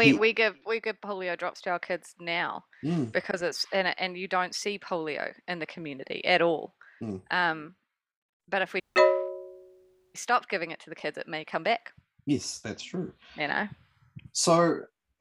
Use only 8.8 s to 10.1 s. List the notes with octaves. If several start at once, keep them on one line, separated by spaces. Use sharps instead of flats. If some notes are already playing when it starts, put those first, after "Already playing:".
F#4 C#5 D#5 B5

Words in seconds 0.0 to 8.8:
he- we give we give polio drops to our kids now Mm, because it's and and you don't see polio in the community at all. Mm. Um, but if we